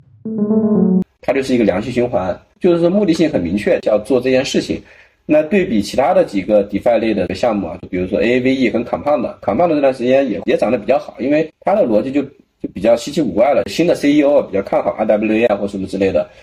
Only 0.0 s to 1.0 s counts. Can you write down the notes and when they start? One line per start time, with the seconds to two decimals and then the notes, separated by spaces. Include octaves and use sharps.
0.25 A3
0.38 G#3
0.50 A3
0.63 G#3
0.75 F#3